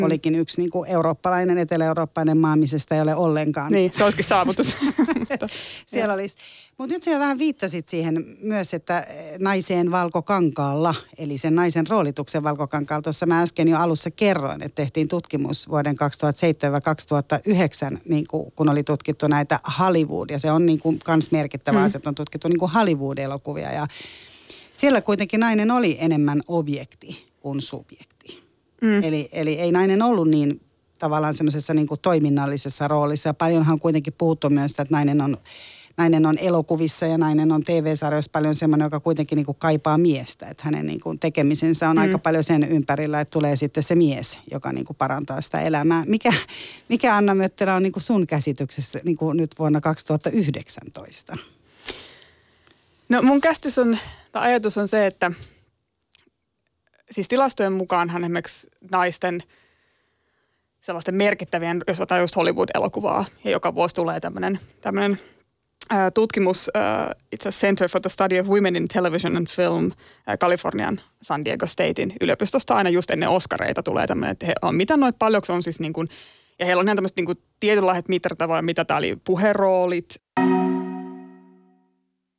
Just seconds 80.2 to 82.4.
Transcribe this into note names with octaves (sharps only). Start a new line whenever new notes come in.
F#3 C4 F#4 F#5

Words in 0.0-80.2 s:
olikin yksi niin kuin eurooppalainen, etelä-eurooppalainen maa, missä sitä ei ole ollenkaan. Niin, se olisikin saavutus. Siellä olisi. Mutta nyt sä vähän viittasit siihen myös, että naiseen valkokankaalla, eli sen naisen roolituksen valkokankaalla. Tuossa mä äsken jo alussa kerroin, että tehtiin tutkimus vuoden 2007-2009, niin kuin, kun oli tutkittu näitä Hollywood, ja se on niin kuin kans merkittävä mm. asia, että on tutkittu niin kuin Hollywood-elokuvia. Ja siellä kuitenkin nainen oli enemmän objekti kuin subjekti. Mm. Eli, eli ei nainen ollut niin tavallaan semmoisessa niin toiminnallisessa roolissa. Ja paljonhan kuitenkin puhuttu myös sitä, että nainen on, nainen on elokuvissa ja nainen on TV-sarjoissa paljon semmoinen, joka kuitenkin niin kaipaa miestä. Että hänen niin tekemisensä on mm. aika paljon sen ympärillä, että tulee sitten se mies, joka niin parantaa sitä elämää. Mikä, mikä Anna Möttelä on niin sun käsityksessä niin nyt vuonna 2019? No mun käsitys on, tai ajatus on se, että siis tilastojen mukaanhan esimerkiksi naisten sellaisten merkittävien, jos otetaan just Hollywood-elokuvaa, ja joka vuosi tulee tämmöinen, ää, tutkimus, ää, itse Center for the Study of Women in Television and Film ää, Kalifornian San Diego Statein yliopistosta. Aina just ennen Oscareita tulee tämmöinen, että he on mitä noin paljonko on siis niin kuin ja heillä on ihan tämmöiset niin tietynlaiset mittata, mitä tämä oli, puheroolit,